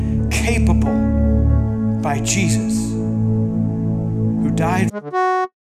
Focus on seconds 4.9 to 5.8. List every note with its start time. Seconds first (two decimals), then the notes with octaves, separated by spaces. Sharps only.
4.91 G#3
5.02 D3
5.13 F#4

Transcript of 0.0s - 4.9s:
capable by Jesus, died